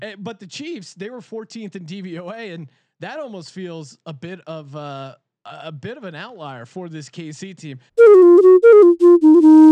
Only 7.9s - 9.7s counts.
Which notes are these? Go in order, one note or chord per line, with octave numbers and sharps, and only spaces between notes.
A#4
G#4
F#4
F4
G#4
F#4
A#4
G#4
F4
F4
D#4
F4
D#4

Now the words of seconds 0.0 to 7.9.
Eh, but the Chiefs, they were 14th in DVOA, and that almost feels a bit of uh, a bit of an outlier for this KC team.